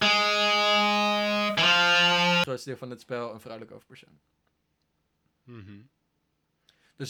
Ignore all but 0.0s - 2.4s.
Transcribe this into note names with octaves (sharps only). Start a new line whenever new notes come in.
G#3
E3
F3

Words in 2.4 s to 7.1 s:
grootste deel van het spel een vrouwelijke hoofdpersoon. Mhm. Dus